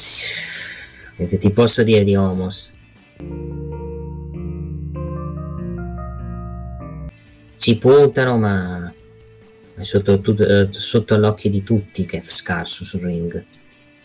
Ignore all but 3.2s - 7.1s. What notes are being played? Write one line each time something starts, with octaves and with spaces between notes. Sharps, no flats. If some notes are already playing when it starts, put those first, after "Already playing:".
Already playing: D2 D3 F3
A#4
A#4
D2 D3 F3 A#4
D#2 D3 F3
D#2 D3 F3 C5
C5
D5
D#5
C2 A#2 F3
F5
D#5
C2 A#2 F3
C2 C3 D#3 D5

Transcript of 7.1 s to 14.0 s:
ci puntano ma è sotto, tutto, eh, sotto l'occhio di tutti che è scarso sul ring.